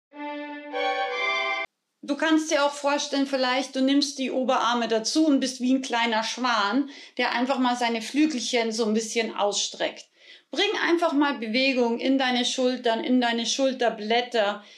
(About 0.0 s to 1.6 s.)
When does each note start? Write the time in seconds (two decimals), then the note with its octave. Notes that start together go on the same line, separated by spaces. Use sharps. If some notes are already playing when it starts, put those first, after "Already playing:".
0.15 D4
0.71 B4 C#5 D5 G5 C#6
1.11 E4 G4 C6 D6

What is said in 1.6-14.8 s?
Du kannst dir auch vorstellen, vielleicht du nimmst die Oberarme dazu und bist wie ein kleiner Schwan, der einfach mal seine Flügelchen so ein bisschen ausstreckt. Bring einfach mal Bewegung in deine Schultern, in deine Schulterblätter.